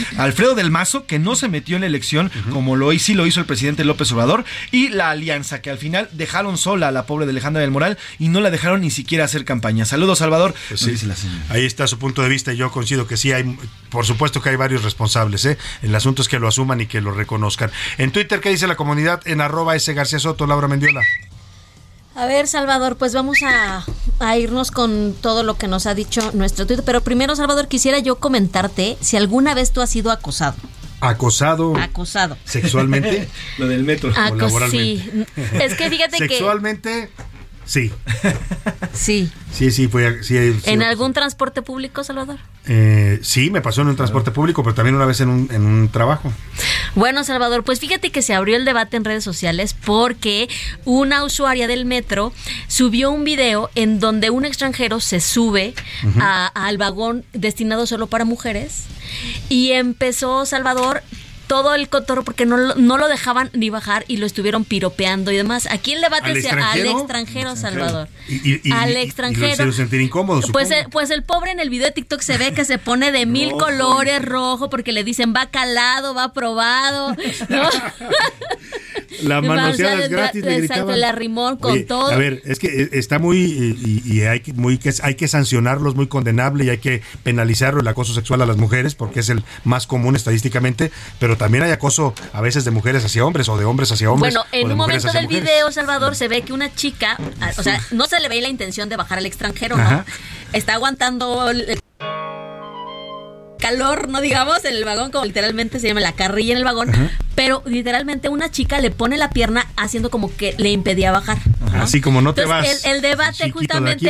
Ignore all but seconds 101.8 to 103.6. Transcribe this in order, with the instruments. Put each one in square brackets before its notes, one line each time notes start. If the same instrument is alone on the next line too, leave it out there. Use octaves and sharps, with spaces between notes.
[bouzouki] D#3 G#3 C#4 [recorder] C#6
[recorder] C6
B5
C6